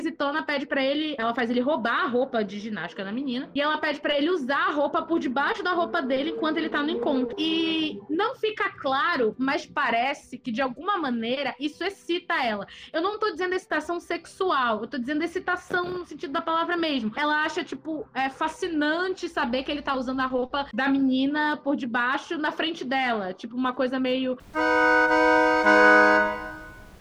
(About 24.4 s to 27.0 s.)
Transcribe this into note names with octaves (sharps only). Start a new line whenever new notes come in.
D#4 B4 F#5
D#4 B4 F#5
G#3 D#4 B4 F#5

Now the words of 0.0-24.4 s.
esquisitona pede para ele, ela faz ele roubar a roupa de ginástica da menina e ela pede para ele usar a roupa por debaixo da roupa dele enquanto ele tá no encontro. E não fica claro, mas parece que de alguma maneira isso excita ela. Eu não tô dizendo excitação sexual, eu tô dizendo excitação no sentido da palavra mesmo. Ela acha, tipo, é fascinante saber que ele tá usando a roupa da menina por debaixo na frente dela. Tipo, uma coisa meio.